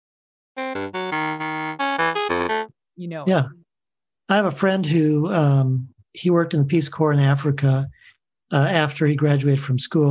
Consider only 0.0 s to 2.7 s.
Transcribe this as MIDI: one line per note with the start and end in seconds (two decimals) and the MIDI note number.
0.57 0.73 60
0.75 0.86 43
0.94 1.11 54
1.12 1.35 51
1.40 1.72 51
1.80 1.98 61
1.99 2.10 52
2.16 2.28 68
2.30 2.45 41
2.49 2.61 57